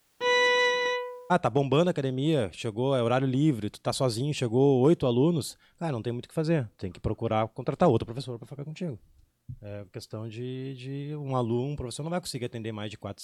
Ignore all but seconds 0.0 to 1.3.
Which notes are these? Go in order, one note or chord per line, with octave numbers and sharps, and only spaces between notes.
B4 B6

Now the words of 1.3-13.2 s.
Ah, tá bombando a academia, chegou, é horário livre, tu tá sozinho, chegou oito alunos. Cara, não tem muito o que fazer. Tem que procurar contratar outro professor para ficar contigo. É questão de, de um aluno, um professor não vai conseguir atender mais de quatro,